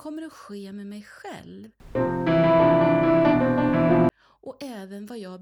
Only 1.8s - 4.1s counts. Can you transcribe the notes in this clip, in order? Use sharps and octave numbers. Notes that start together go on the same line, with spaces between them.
C3 F3 C4
E3 E4
E3 E4
C3 F3 D4
D4
E3 E4
B2 D4
C4
D4
E3 E4
B2 F3 F4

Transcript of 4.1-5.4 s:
och även vad jag